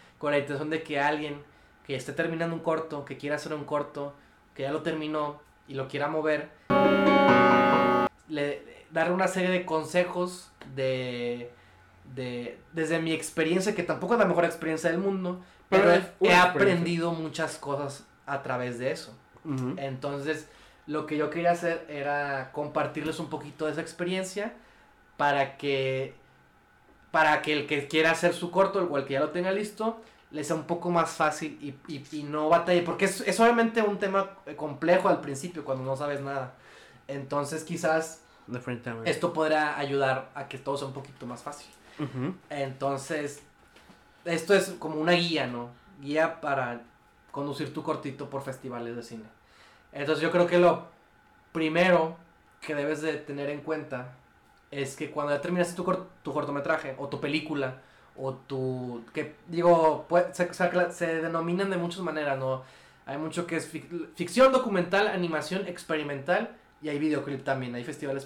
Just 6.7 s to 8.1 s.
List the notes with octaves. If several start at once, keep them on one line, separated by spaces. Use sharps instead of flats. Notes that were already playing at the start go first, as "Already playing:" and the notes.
Already playing: B2 G3 C#4
C#4
C#4
B2
B2
B2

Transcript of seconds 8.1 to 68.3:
le, darle una serie de consejos de, de, desde mi experiencia, que tampoco es la mejor experiencia del mundo, pero, Pero he, aprendido muchas cosas a través de eso. Entonces, lo que yo quería hacer era compartirles un poquito de esa experiencia para que para que el que quiera hacer su corto el que ya lo tenga listo le sea un poco más fácil y, y, y no batalle porque es, es obviamente un tema eh, complejo al principio cuando no sabes nada. Entonces quizás esto podrá ayudar a que todo sea un poquito más fácil. Entonces esto es como una guía no guía para conducir tu cortito por festivales de cine. Entonces yo creo que lo primero que debes de tener en cuenta es que cuando ya terminaste tu, cor- tu cortometraje o tu película o tu que digo puede- se, se- se denominan de muchas maneras no hay mucho que es fic- ficción documental animación experimental y hay videoclip también hay festivales